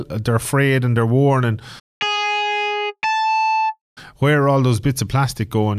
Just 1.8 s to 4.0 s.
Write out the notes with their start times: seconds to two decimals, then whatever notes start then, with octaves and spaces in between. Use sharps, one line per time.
2.02 G#4
3.04 A5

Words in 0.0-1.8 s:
They're frayed and they're worn, and